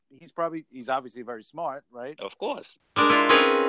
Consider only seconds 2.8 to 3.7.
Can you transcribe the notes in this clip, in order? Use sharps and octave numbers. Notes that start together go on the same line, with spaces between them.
G3 G#3 D4 A#4
E4 F4
C4 C#4 D#4 G#4 A#4 B4